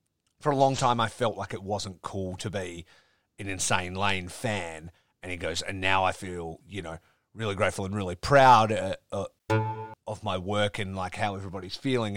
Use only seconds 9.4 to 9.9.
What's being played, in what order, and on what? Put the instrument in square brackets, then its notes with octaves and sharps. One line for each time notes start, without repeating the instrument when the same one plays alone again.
[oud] A2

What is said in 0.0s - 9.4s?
for a long time, I felt like it wasn't cool to be an insane lane fan. And he goes, and now I feel, you know, really grateful and really proud uh, uh,